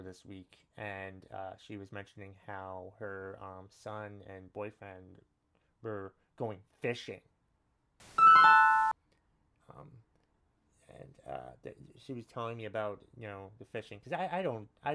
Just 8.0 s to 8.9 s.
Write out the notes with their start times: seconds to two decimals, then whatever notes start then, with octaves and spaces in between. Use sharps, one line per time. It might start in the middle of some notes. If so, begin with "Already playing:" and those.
8.18 E6
8.27 F#6
8.35 C6
8.44 A5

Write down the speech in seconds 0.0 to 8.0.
this week, and uh, she was mentioning how her um, son and boyfriend were going fishing